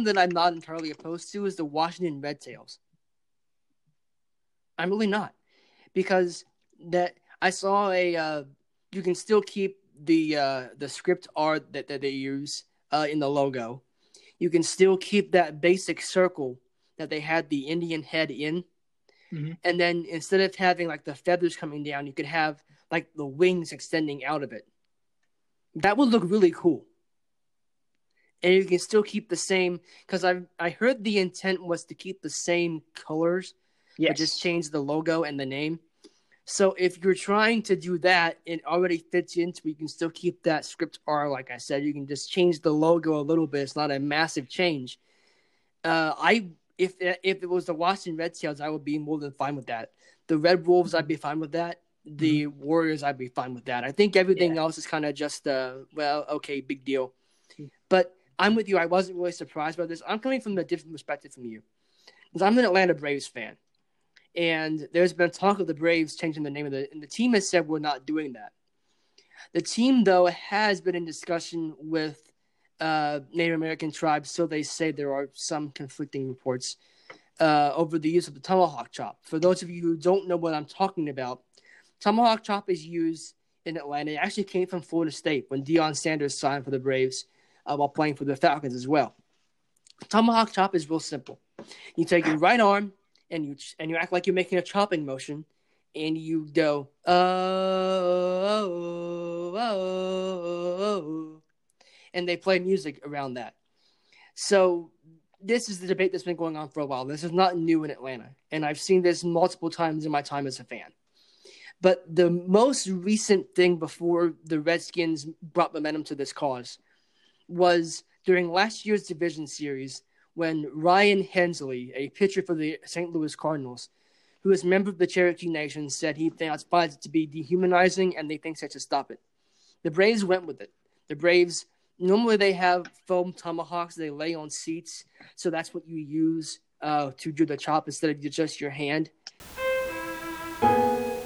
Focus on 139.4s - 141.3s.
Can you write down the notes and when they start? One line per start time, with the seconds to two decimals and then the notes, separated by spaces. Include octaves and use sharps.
139.56 C5
139.88 E4
140.62 A#3 B3 G#4 G#5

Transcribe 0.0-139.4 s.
that I'm not entirely opposed to is the Washington Red Tails. I'm really not, because that I saw a uh, you can still keep the uh, the script art that, that they use uh, in the logo. You can still keep that basic circle that they had the Indian head in, mm-hmm. and then instead of having like the feathers coming down, you could have like the wings extending out of it. That would look really cool and you can still keep the same because I I heard the intent was to keep the same colors, yeah, just change the logo and the name. So if you're trying to do that, it already fits into. You can still keep that script R, like I said. You can just change the logo a little bit. It's not a massive change. Uh, I if if it was the Washington Redskins, I would be more than fine with that. The Red Wolves, I'd be fine with that. The mm-hmm. Warriors, I'd be fine with that. I think everything yeah. else is kind of just uh, well, okay, big deal. But I'm with you. I wasn't really surprised by this. I'm coming from a different perspective from you, because I'm an Atlanta Braves fan, and there's been talk of the Braves changing the name of the, and the team has said we're not doing that. The team, though, has been in discussion with uh, Native American tribes, so they say there are some conflicting reports uh, over the use of the tomahawk chop. For those of you who don't know what I'm talking about, tomahawk chop is used in Atlanta. It actually came from Florida State when Deion Sanders signed for the Braves uh, while playing for the Falcons as well. Tomahawk chop is real simple. You take your right arm and you and you act like you're making a chopping motion, and you go oh oh oh, oh, and they play music around that. So this is the debate that's been going on for a while. This is not new in Atlanta, and I've seen this multiple times in my time as a fan. But the most recent thing before the Redskins brought momentum to this cause was during last year's division series when Ryan Helsley, a pitcher for the St. Louis Cardinals, who is a member of the Cherokee Nation, said he finds it to be dehumanizing and they think they should stop it. The Braves went with it. The Braves normally they have foam tomahawks they lay on seats, so that's what you use uh, to do the chop instead of just your hand